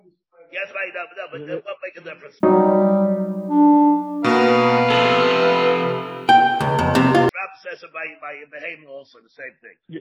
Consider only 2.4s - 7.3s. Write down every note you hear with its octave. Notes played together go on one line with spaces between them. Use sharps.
F#3 G3 D#4
D4
B2 A#3 B3 B4 F5
C3 F3 A4
G5
C#2
F2
C3
F4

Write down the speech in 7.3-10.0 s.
Rab says it by by Behemoth also the same thing.